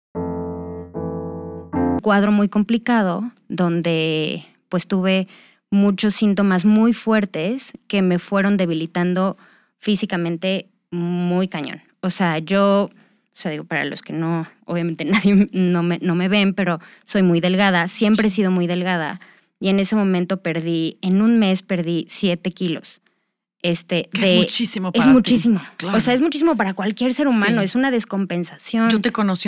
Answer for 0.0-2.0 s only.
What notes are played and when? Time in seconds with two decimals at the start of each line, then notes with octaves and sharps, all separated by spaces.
0.15 F2 E3 A3
0.94 F2 E3 A3
1.73 F2 D3 A3 C4 F4